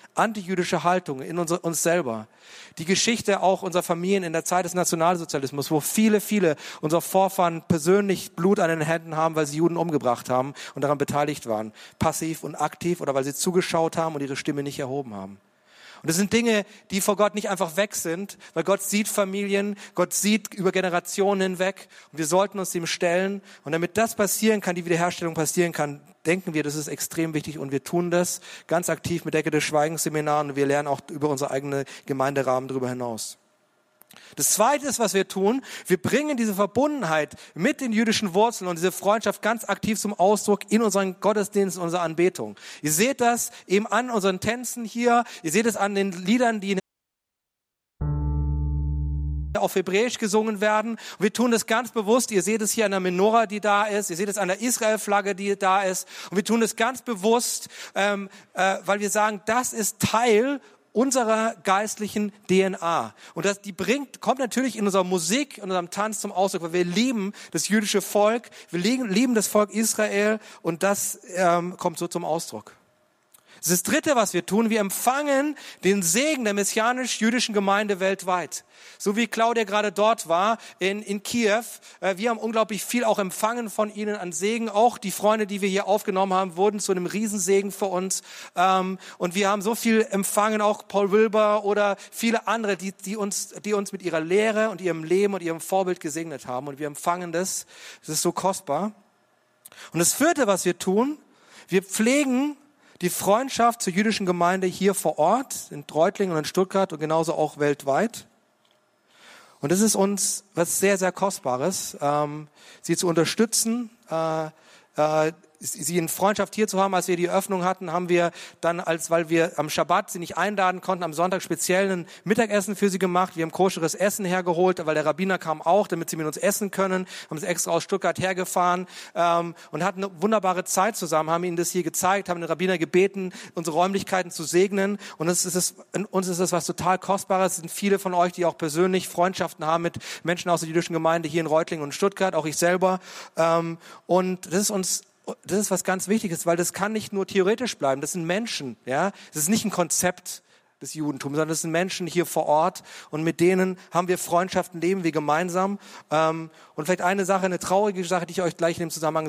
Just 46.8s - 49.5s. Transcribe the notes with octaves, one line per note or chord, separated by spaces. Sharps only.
C#2 D3